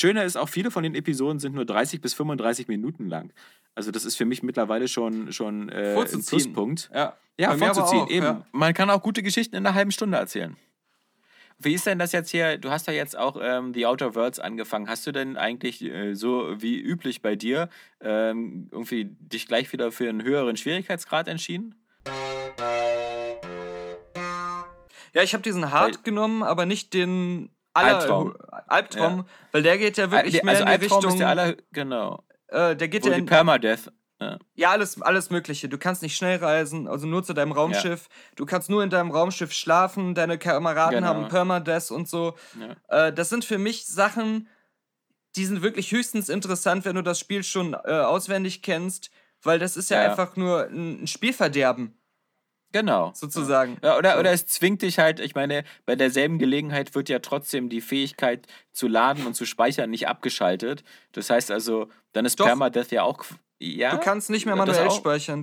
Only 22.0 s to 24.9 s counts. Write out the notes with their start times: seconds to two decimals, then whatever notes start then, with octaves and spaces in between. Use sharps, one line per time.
22.06 C3
22.58 A#2
23.43 F2
24.15 F3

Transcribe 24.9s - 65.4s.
Ja, ich habe diesen Hard Weil, genommen, aber nicht den aller Albtraum, Albtraum ja. weil der geht ja wirklich mehr also in die Albtraum Richtung. Ist der aller, genau. Äh, der geht Wo ja in Permadeath. Ja. ja, alles, alles Mögliche. Du kannst nicht schnell reisen, also nur zu deinem Raumschiff. Ja. Du kannst nur in deinem Raumschiff schlafen. Deine Kameraden genau. haben Permadeath und so. Äh, das sind für mich Sachen, die sind wirklich höchstens interessant, wenn du das Spiel schon äh, auswendig kennst. weil das ist ja, ja. einfach nur ein Spielverderben. Genau. Sozusagen. Ja, oder, oder es zwingt dich halt, ich meine, bei derselben Gelegenheit wird ja trotzdem die Fähigkeit zu laden und zu speichern nicht abgeschaltet. Das heißt also, dann ist Doch. Permadeath ja auch. Ja, du kannst nicht mehr manuell speichern.